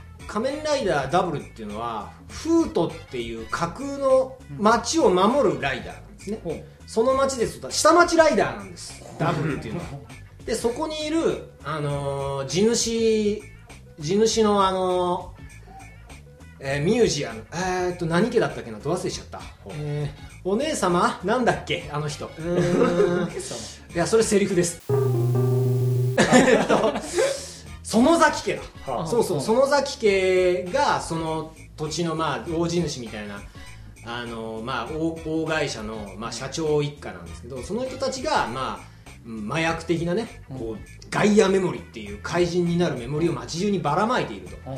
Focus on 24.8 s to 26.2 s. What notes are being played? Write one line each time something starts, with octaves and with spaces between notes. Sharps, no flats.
B2 G4 G#4
B2
F4
B2
B2 G4
B2
B2
B2
B2